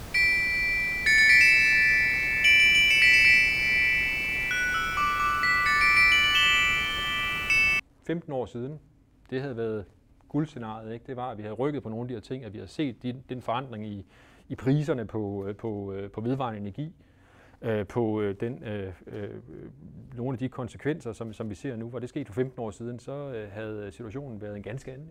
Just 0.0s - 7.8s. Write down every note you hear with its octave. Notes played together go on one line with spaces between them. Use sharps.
B6 D7
A6 C#7
A6 C#7
B6 D7
C#7 E7
D7 F#7
D7 F#7
D7 F#7
C#7 E7
B6 D7
C#7 E7
B6 D7
F#6
E6
D6
D6
B6
A6 C#7
B6 D7
B6 D7
D7 F#7
F#7
E7 G7
C#7 E7